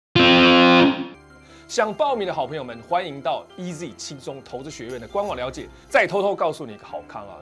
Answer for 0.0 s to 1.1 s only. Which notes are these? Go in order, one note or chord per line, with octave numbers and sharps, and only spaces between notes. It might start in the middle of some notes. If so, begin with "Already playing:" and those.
C4 F4